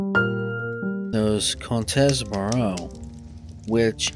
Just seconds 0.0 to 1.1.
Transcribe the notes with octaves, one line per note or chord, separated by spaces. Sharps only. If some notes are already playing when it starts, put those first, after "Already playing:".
Already playing: G3
A#2 F6
A#3
A#3
G3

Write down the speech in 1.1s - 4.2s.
those Contes Moraux, which